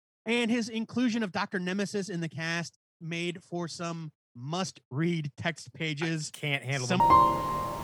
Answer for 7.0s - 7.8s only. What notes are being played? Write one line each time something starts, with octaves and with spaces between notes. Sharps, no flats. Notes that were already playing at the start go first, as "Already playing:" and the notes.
Already playing: A#5
C6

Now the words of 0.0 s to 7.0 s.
And his inclusion of Dr. Nemesis in the cast made for some must read text pages. Can't handle Some